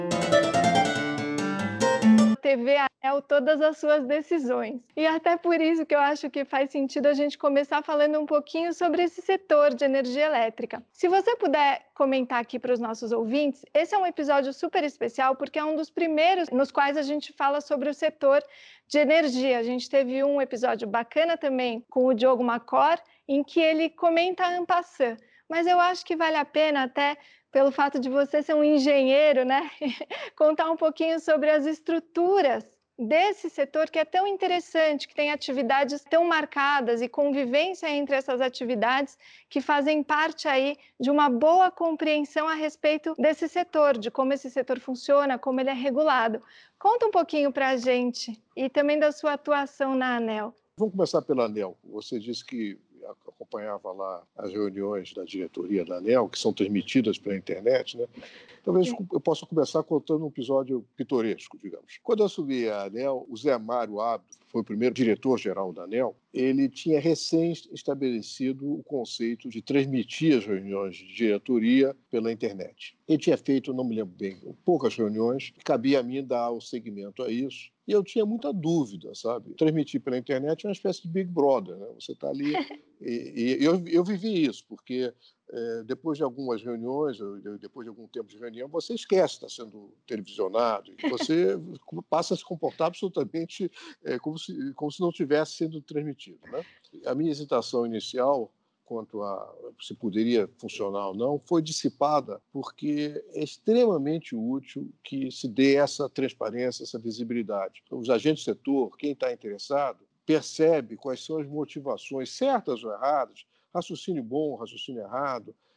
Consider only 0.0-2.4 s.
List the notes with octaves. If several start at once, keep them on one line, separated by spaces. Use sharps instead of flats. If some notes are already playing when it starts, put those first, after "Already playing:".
Already playing: F3
E2 D#5 F5
E5 F#5
E2 D5 E5
D5 E5
F2 D#5 F5
F5 G5
D3 F5 G5
E5 F#5
D3
D3
G3
G#2
C3 A#4 C5
A3
D5